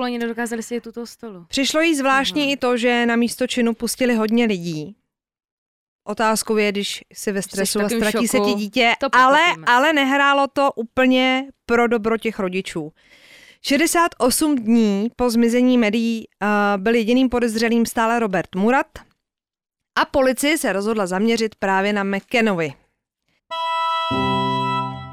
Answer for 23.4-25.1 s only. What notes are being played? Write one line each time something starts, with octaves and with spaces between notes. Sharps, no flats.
E5 B5 E6
C3 G3